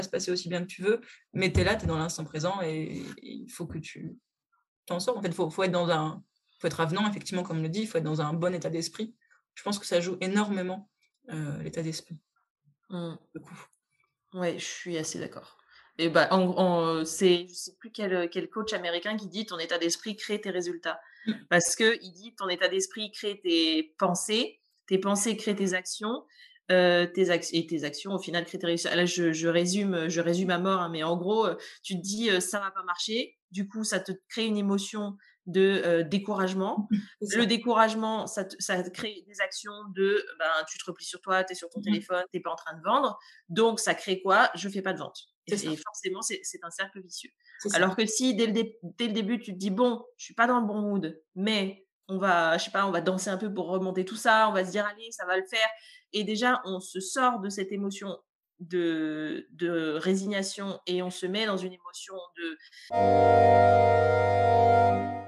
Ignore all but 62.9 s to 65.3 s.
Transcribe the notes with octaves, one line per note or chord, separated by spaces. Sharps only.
G2 B3 A#4 D#5 F5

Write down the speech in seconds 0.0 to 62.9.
se passer aussi bien que tu veux, mais tu es là, tu es dans l'instant présent et il faut que tu t'en sors. En fait, il faut, faut, être dans un. faut être avenant, effectivement, comme on le dit, il faut être dans un bon état d'esprit. Je pense que ça joue énormément euh, l'état d'esprit. Mmh. Oui, je suis assez d'accord. Et bah, en, c'est, je sais plus quel, quel, coach américain qui dit ton état d'esprit crée tes résultats. Mmh. Parce que il dit ton état d'esprit crée tes pensées, tes pensées créent tes actions, euh, tes et tes actions au final créent tes résultats. Là, je, je résume, je résume à mort, hein, mais en gros, tu te dis ça va pas marcher. Du coup, ça te crée une émotion de euh, découragement. Le découragement, ça, ça crée des actions de ben, tu te replies sur toi, tu es sur ton mmh téléphone, tu pas en train de vendre. Donc, ça crée quoi? Je fais pas de vente. Et, forcément, c'est un cercle vicieux. Alors que si dès le, dès le, début, tu te dis bon, je suis pas dans le bon mood, mais on va, je sais pas, on va danser un peu pour remonter tout ça, on va se dire allez, ça va le faire. Et déjà, on se sort de cette émotion de, de résignation et on se met dans une émotion de